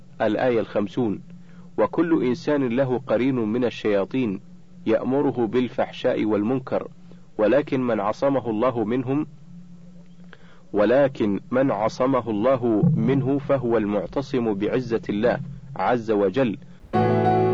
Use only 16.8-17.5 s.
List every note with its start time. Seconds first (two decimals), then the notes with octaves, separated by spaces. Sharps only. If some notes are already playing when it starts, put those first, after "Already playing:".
16.93 A2 E3 F#4
17.10 E4
17.25 F#4